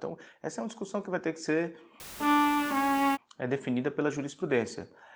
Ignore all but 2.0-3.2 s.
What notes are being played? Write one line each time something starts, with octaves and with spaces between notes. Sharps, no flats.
D4
C#4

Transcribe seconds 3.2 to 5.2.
é, definida pela jurisprudência.